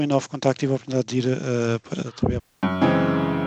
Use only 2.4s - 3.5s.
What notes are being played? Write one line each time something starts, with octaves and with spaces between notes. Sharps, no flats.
F#2
C#3 E3 G#3 C4